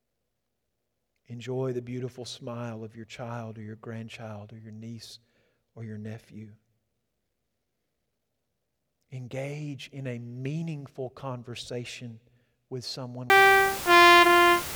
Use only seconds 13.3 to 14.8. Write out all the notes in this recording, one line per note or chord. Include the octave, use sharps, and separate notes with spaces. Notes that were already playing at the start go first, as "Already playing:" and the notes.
Already playing: G4
F4
F4